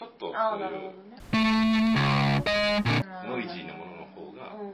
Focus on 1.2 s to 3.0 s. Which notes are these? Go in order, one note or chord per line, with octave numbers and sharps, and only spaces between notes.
A3
C#2
G#3 D#5
A#2 D3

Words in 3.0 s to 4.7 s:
ノイジーなものの方がうん。